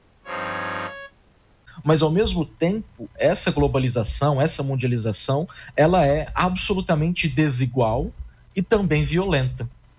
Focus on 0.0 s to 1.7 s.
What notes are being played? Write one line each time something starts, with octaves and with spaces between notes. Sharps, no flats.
G2 F3 C4 D#4 C#5